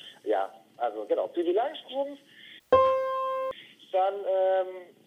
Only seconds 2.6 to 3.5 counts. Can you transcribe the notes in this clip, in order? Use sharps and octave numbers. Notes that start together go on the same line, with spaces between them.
C5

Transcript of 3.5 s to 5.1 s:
Dann ähm,